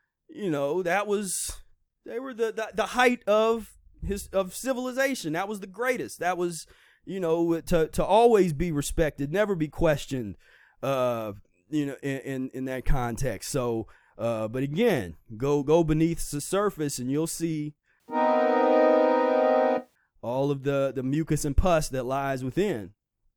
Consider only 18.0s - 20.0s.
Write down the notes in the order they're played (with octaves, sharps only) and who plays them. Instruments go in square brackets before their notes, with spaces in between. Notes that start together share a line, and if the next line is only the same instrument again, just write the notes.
[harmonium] B3 C4 D#4 A#4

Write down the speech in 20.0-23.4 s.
all of the the mucus and pus that lies within.